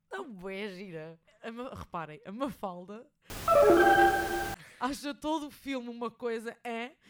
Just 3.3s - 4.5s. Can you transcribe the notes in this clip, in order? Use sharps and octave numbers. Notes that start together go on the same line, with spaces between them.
E5
D5
G#4
F4
G5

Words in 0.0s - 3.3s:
Não, boa gira. A Ma- reparem, a Mafalda